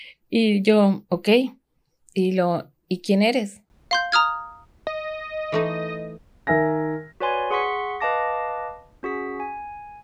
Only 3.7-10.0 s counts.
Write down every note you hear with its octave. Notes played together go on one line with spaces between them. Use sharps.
F5 C6 G6
A#5 D#6 F6 G#6
D#5
E3 A3 D#4
D#3 A#4 E5 G#5 A#6
F#4 B4 C#5 D5 G#5 C6
G#4 F#5 C6 C#6 B6 C#7
B4 D#5 F5 A5 D6 A#6
C#4 F#4 G#4 B6
G#5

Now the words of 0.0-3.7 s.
Y yo, ok. Y lo, ¿y quién eres?